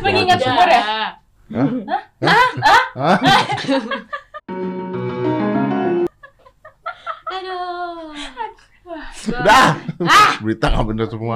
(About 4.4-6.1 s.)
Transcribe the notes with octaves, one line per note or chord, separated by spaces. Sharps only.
F#3
F#3
F#3
B2
B2
D#4
G#3
C#3
F#4
F3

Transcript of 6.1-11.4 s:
Aduh. Dah. Berita nggak bener semua.